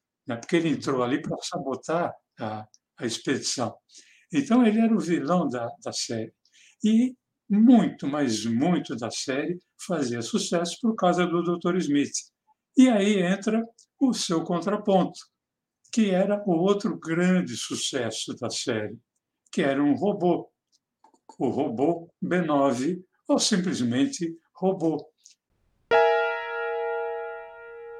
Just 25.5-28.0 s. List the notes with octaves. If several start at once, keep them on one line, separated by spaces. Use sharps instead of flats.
A#4 E5 G#5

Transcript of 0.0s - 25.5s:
né? porque ele entrou ali para sabotar a, a expedição. Então, ele era o vilão da, da série. E muito, mas muito da série fazia sucesso por causa do Dr. Smith. E aí entra o seu contraponto, que era o outro grande sucesso da série, que era um robô, o robô B9, ou simplesmente robô